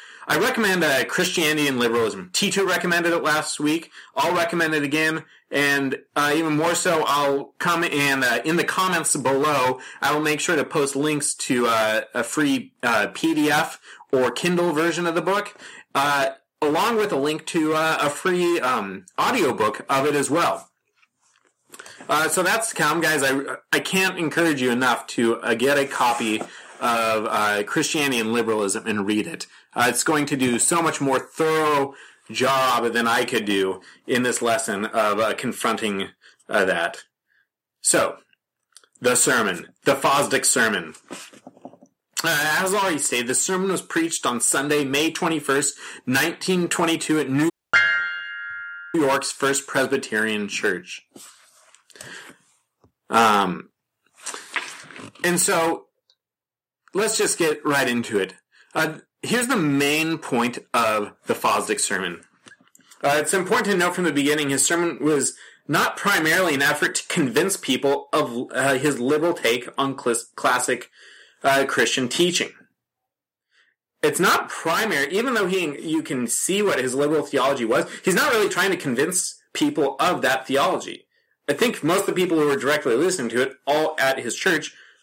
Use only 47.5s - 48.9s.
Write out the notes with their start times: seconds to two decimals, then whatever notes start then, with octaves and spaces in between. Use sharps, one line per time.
47.73 F6 G6 G#6 A#6 C7